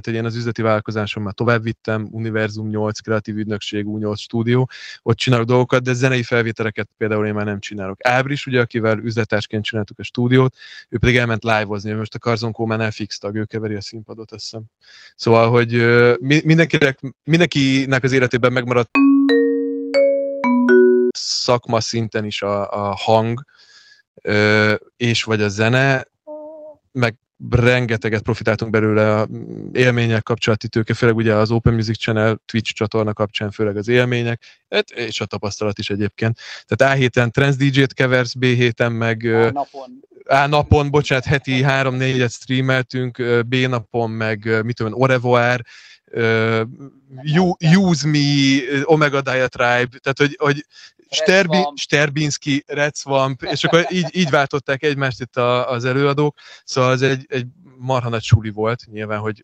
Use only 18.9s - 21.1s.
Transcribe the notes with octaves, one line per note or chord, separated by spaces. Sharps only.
C#4
A#4
C#5
B3
F#4